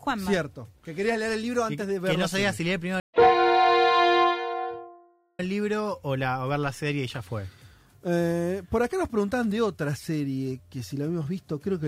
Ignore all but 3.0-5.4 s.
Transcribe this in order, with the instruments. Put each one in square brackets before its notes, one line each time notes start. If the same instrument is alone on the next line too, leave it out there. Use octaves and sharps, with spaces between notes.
[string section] F4 [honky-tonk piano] A#4 F#5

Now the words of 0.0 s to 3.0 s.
Juanma. Cierto. Que querías leer el libro Que, antes de que ver no sabía si leer primero